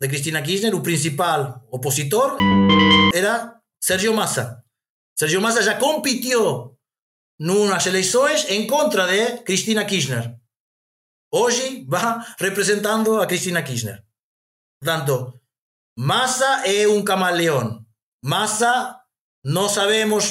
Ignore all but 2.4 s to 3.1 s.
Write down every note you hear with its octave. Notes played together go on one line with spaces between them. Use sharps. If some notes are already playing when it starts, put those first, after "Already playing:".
Already playing: G2 B5
G2
D#3 C6
B5
C6